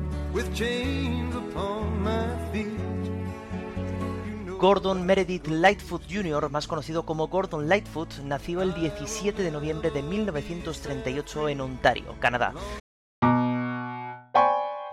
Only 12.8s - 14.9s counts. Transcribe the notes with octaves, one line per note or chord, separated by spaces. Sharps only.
B2 A#5 D6
C5 D5 G5 G#5 B5 C#6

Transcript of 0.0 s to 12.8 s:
with chains upon my feet. Gordon Meredith Lightfoot Jr., más conocido como Gordon Lightfoot, nació el 17 de noviembre de 1938 en Ontario, Canadá.